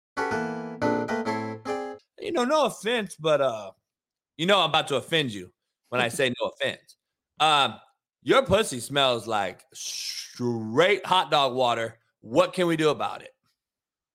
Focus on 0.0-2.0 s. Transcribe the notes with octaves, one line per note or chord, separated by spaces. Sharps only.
C#4 F#4 G4 A4 B4 C#5
E3 A#3 B3 A4 B4
A#1 D3 D#3 C4 D4 B4
A3 A#3 B4 D#5 G5
A2 C4 E4 A4 C#5 C6
C4 G#4 D5 G5